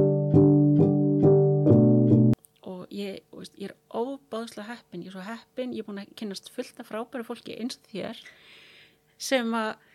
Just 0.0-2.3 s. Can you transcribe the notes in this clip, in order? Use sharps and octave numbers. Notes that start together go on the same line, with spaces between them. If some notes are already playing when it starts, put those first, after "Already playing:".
Already playing: D3 G3 D4 G4
D3 G3 D4 G4
D3 G3 D4 G4
D3 G3 D4 G4
B2 A3 D4
B2 A3 D4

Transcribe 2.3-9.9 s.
og ég, veist, ég er óbáðslega heppin, ég er svo heppin ég er búin að kynast fullt af frábæra fólki eins og þér sem að